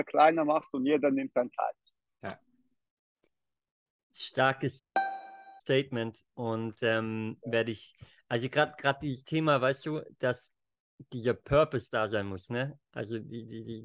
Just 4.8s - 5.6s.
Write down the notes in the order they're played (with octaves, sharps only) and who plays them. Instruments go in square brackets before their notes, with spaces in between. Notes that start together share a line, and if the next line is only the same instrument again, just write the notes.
[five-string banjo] G5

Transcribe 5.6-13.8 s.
Statement und ähm, werde ich, also gerade gerade dieses Thema, weißt du, dass dieser Purpose da sein muss, ne? Also die, die,